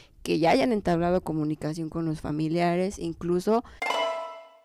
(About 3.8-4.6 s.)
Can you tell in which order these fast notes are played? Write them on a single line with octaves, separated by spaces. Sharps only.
F5 A5 B5 E5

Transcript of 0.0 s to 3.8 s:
que ya hayan entablado comunicación con los familiares, incluso